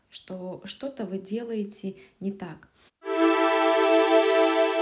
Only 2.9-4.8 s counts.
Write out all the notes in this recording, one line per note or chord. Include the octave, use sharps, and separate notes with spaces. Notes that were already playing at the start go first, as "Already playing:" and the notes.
E4 G4 A4 E5